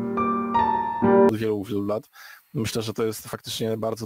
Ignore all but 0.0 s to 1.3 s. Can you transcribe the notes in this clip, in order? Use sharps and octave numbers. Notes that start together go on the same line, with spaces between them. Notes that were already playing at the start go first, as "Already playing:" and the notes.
Already playing: A#2 G3
D6
A#5
A5
A#2 G3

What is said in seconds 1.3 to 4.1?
od wielu, wielu lat, Myślę, że to jest faktycznie bardzo